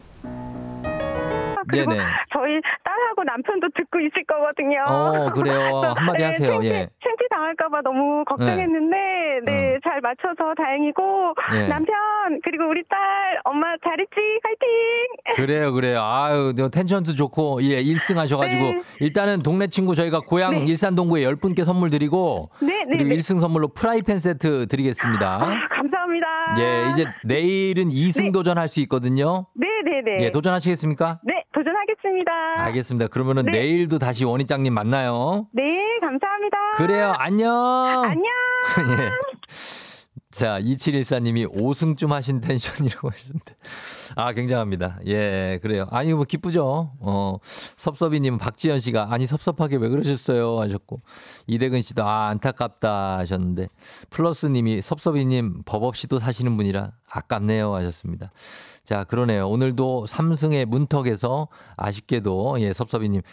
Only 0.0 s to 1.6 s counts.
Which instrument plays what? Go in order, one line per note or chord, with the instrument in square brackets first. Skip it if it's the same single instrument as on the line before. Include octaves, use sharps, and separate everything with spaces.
[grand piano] B1 B2
B1 B2
E1 D#2 D#3 D#5
C#5
E1 D#2 D#3 B4
A4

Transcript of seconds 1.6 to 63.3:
그리고 네네. 저희 딸하고 남편도 듣고 있을 거거든요. 어, 그래요. 한마디 네, 하세요. 창피, 예. 당할까봐 너무 걱정했는데, 네, 음. 잘 맞춰서 다행이고, 예. 남편, 그리고 우리 딸, 엄마 잘했지? 화이팅! 그래요, 그래요. 아유, 너 텐션도 좋고, 예, 1승 하셔가지고, 네. 일단은 동네 친구 저희가 고향 네. 일산 동구에 10분께 선물 드리고, 네, 네, 그리고 네. 1승 선물로 프라이팬 세트 드리겠습니다. 아, 감사합니다. 예, 이제 내일은 2승 네. 도전할 수 있거든요. 네, 네, 네. 예, 도전하시겠습니까? 네, 도전하겠습니다. 알겠습니다. 그러면은 네. 내일도 다시 원희장님 만나요. 네, 감사합니다. 그래요, 안녕! 안녕! 예. 자, 2714님이 5승쯤 하신 텐션이라고 하시는데. 아, 굉장합니다. 예, 그래요. 아니, 뭐, 기쁘죠? 어, 섭섭이님, 박지현 씨가, 아니, 섭섭하게 왜 그러셨어요? 하셨고. 이대근 씨도, 아, 안타깝다 하셨는데. 플러스님이, 섭섭이님, 법 없이도 사시는 분이라 아깝네요 하셨습니다. 자, 그러네요. 오늘도 3승의 문턱에서 아쉽게도, 예, 섭섭이님.